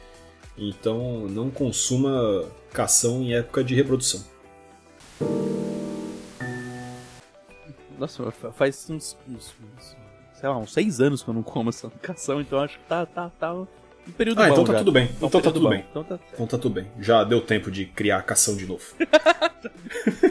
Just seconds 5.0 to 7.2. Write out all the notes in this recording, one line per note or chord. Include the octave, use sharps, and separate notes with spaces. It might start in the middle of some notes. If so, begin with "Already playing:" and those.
D#3 E3 G3 A3 A#3
B2 A6